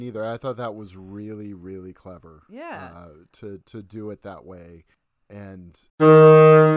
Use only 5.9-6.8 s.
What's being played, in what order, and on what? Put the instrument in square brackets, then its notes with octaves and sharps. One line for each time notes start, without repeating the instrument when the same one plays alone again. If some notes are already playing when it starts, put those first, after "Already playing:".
[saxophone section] D#3